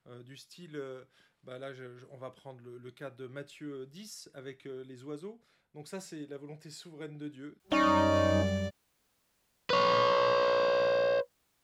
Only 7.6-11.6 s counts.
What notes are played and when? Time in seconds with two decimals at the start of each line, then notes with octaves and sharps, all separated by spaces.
7.72 F#2 G3 C#4 D#4 C#5 D5
9.70 B4 C#5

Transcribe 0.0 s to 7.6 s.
Euh, du style, euh, bah là, on va prendre le, cas de Matthieu 10 avec euh, les oiseaux. Donc ça, c'est la volonté souveraine de Dieu.